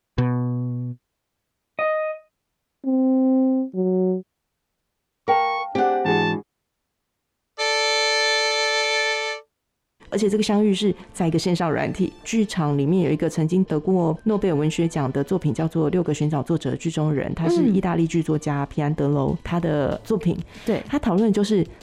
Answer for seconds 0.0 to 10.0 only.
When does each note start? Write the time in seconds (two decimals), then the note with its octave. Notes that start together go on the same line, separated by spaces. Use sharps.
0.18 B2
1.79 D#5
2.85 C4
3.74 F#3
5.28 A#4 F5 G5 A5 C#6
5.75 C4 D4 G4 G#4 F#5
6.05 G#2 E3 D4 F#4 G#4 A5
7.60 A4 D5